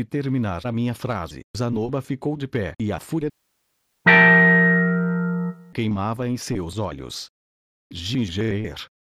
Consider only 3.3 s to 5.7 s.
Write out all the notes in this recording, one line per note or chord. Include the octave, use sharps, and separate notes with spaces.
F3 G4 A#4 E5 G5 A5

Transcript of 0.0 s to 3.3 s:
terminar a minha frase, Zanoba ficou de pé e a fúria